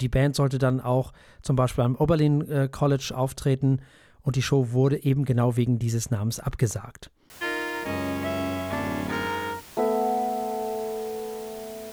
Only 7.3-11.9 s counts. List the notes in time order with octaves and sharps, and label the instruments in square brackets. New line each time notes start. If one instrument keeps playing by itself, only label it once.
[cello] D#4 A#4 [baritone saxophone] F4
[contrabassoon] C#2 [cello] F#2 [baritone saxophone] C#4 [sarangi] D#5
[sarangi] E5
[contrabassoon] D1 [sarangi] D4
[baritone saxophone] G#2 [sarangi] A#4
[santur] A3 B3 E5